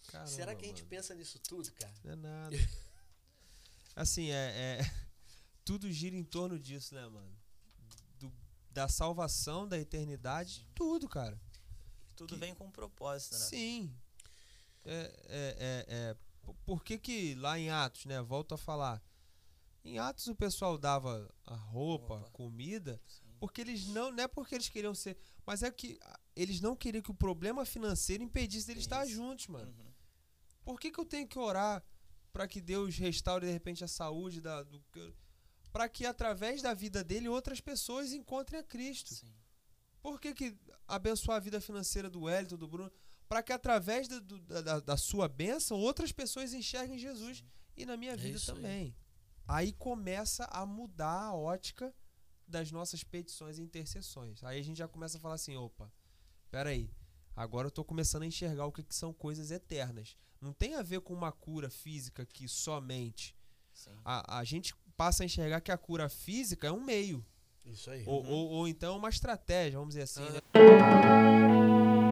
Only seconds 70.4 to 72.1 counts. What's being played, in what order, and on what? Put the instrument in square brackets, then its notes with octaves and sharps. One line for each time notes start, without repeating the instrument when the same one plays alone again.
[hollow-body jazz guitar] A3 [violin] C#4
[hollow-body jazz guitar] G3
A2
G2
A2
[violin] B3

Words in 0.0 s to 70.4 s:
Caramba, Será que a gente mano. pensa nisso tudo, cara? Não é nada. assim, é, é- Tudo gira em torno disso, né, mano? Do- da salvação, da eternidade, tudo, cara. Tudo Que- vem com um propósito, né? Sim. É, é, é, é. Por que que lá em Atos, né? Volto a falar. Em Atos o pessoal dava a roupa, comida, Sim. porque eles não, não é porque eles queriam ser, mas é que eles não queriam que o problema financeiro impedisse deles estar juntos, mano. Uhum. Por que, que eu tenho que orar para que Deus restaure de repente a saúde da do para que através da vida dele outras pessoas encontrem a Cristo? Sim. Por que, que abençoar a vida financeira do Wellington, do Bruno? Para que através do- do- da, da sua bênção outras pessoas enxerguem Jesus e na minha É vida isso aí. Aí. começa a mudar a ótica das nossas petições e intercessões. Aí a gente já começa a falar assim: opa, peraí, agora eu tô começando a enxergar o que, que são coisas eternas. Não tem a ver com uma cura física que somente. Sim. A, a gente passa a enxergar que a cura física é um meio. Isso aí. Ou, ou, ou então uma estratégia, vamos dizer assim, né?